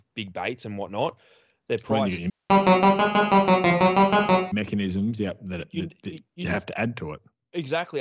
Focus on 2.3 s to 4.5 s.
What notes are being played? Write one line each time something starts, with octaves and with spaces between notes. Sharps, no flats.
G3
F#3
G3
G#3
G#3
G3
F#3
F3
F#3
G3
G#3
F#3